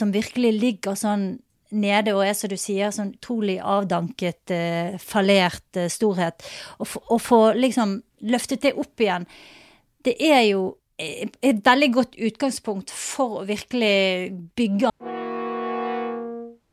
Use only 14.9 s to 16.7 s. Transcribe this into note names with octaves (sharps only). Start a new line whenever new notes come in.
E3 A#3 F#4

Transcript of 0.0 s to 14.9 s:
som virkelig ligger sånn nede og er, som du sier, sånn utrolig avdanket, eh, fallert eh, storhet, og få liksom løftet det opp igjen, det er jo et veldig godt utgangspunkt for å virkelig bygge